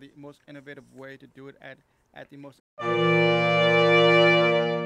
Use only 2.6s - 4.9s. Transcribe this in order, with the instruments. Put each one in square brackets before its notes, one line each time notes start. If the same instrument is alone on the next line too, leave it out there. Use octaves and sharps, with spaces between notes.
[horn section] A#2 D5 [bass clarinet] E3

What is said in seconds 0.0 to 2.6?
the most innovative way to do it at at the most